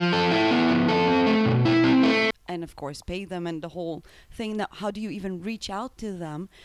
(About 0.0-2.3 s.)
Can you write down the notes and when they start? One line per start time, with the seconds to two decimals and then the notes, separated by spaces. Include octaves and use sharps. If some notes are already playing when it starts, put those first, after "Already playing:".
Already playing: F3
0.13 A4
0.31 E4
0.51 B3
0.70 F3
0.88 A4
1.08 C4
1.27 A3
1.46 B2
1.65 E4
1.84 C4
2.03 A3